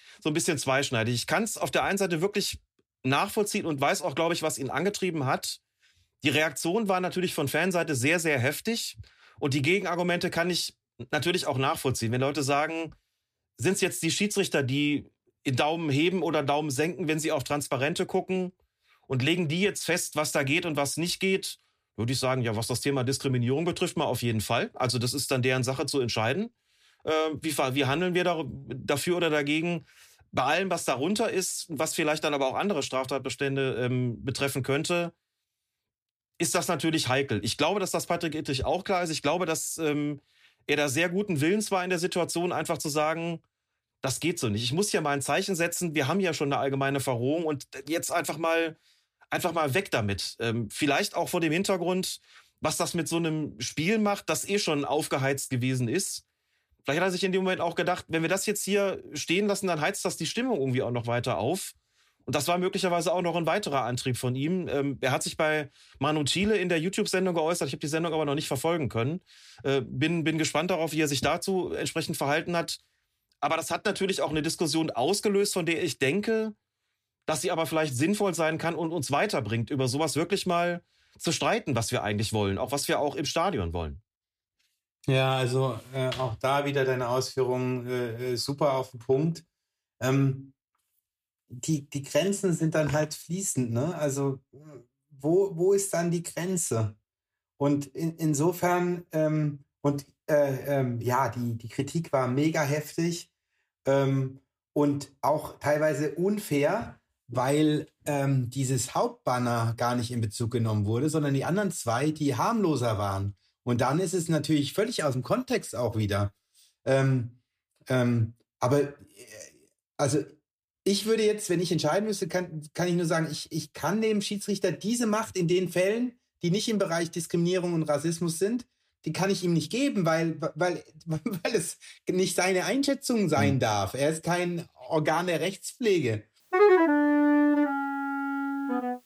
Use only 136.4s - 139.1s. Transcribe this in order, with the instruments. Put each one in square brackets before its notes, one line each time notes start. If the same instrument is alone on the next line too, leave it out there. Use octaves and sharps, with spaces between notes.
[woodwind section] F#4
G#4
F#4
E4
D4
D4
C#4
B3
B3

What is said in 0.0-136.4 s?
so ein bisschen zweischneidig. Ich kann es auf der einen Seite wirklich nachvollziehen und weiß auch, glaube ich, was ihn angetrieben hat. Die Reaktion war natürlich von Fanseite sehr, sehr heftig. Und die Gegenargumente kann ich natürlich auch nachvollziehen. Wenn Leute sagen, sind es jetzt die Schiedsrichter, die Daumen heben oder Daumen senken, wenn sie auf Transparente gucken und legen die jetzt fest, was da geht und was nicht geht, würde ich sagen, ja, was das Thema Diskriminierung betrifft, mal auf jeden Fall. Also das ist dann deren Sache zu entscheiden. Äh, wie, wie handeln wir da, dafür oder dagegen? Bei allem, was darunter ist, was vielleicht dann aber auch andere Straftatbestände ähm, betreffen könnte, ist das natürlich heikel. Ich glaube, dass das Patrick Ittrich auch klar ist. Ich glaube, dass ähm, er da sehr guten Willens war in der Situation, einfach zu sagen, das geht so nicht. Ich muss ja mal ein Zeichen setzen. Wir haben ja schon eine allgemeine Verrohung und jetzt einfach mal, einfach mal weg damit. Ähm, vielleicht auch vor dem Hintergrund, was das mit so einem Spiel macht, das eh schon aufgeheizt gewesen ist. Vielleicht hat er sich in dem Moment auch gedacht, wenn wir das jetzt hier stehen lassen, dann heizt das die Stimmung irgendwie auch noch weiter auf. Und das war möglicherweise auch noch ein weiterer Antrieb von ihm. Ähm, er hat sich bei Manu Chile in der YouTube-Sendung geäußert. Ich habe die Sendung aber noch nicht verfolgen können. Äh, bin, bin gespannt darauf, wie er sich dazu entsprechend verhalten hat. Aber das hat natürlich auch eine Diskussion ausgelöst, von der ich denke, dass sie aber vielleicht sinnvoll sein kann und uns weiterbringt, über sowas wirklich mal zu streiten, was wir eigentlich wollen, auch was wir auch im Stadion wollen. Ja, also äh, auch da wieder deine Ausführungen äh, super auf den Punkt. Ähm, die, die Grenzen sind dann halt fließend, ne? Also wo, wo ist dann die Grenze? Und in, insofern, ähm, und äh, ähm, ja, die, die Kritik war mega heftig ähm, und auch teilweise unfair, weil ähm, dieses Hauptbanner gar nicht in Bezug genommen wurde, sondern die anderen zwei, die harmloser waren. Und dann ist es natürlich völlig aus dem Kontext auch wieder. Ähm, ähm, aber äh, also ich würde jetzt, wenn ich entscheiden müsste, kann, kann ich nur sagen, ich, ich kann dem Schiedsrichter diese Macht in den Fällen, die nicht im Bereich Diskriminierung und Rassismus sind, die kann ich ihm nicht geben, weil, weil, weil es nicht seine Einschätzung sein mhm. darf. Er ist kein Organ der Rechtspflege.